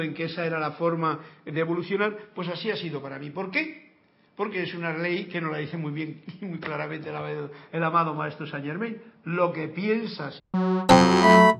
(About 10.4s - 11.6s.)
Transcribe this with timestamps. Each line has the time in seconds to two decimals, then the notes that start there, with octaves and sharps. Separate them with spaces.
10.54 F#3
10.89 F2 F#3 C4 G5 A5
11.22 A3 B5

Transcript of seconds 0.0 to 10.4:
en que esa era la forma de evolucionar, pues así ha sido para mí. ¿Por qué? Porque es una ley que nos la dice muy bien y muy claramente el, el amado Maestro Saint Germain. Lo que piensas